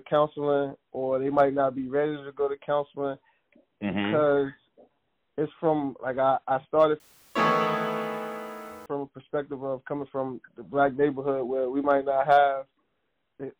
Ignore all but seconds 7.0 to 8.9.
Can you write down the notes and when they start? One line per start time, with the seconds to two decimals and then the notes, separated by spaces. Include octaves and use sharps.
7.35 D#3 E3 A3 B3 E4 C#5